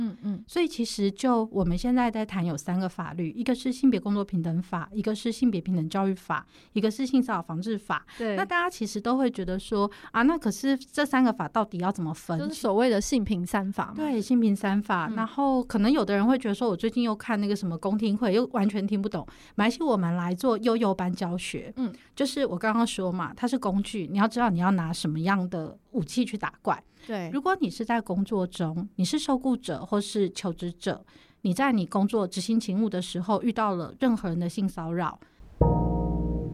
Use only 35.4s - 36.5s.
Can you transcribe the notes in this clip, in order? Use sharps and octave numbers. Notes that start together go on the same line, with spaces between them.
A#1 D#3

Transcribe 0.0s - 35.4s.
嗯嗯。所以其实就我们现在在谈有三个法律，一个是性别工作平等法，一个是性别平等教育法，一个是性骚扰防治法。对。那大家其实都会觉得说啊，那可是这三个法到底要怎么分？就是所谓的性平三法嘛。对，性平三法。然后可能有的人会觉得说，我最近又看那个什么公听会，又完全听不懂。没关系，我们来做悠悠班教学。嗯，就是我刚刚说嘛，它是工具，你要知道你要拿什么样的武器去打怪。对，如果你是在工作中，你是受雇者或是求职者，你在你工作执行勤务的时候遇到了任何人的性骚扰，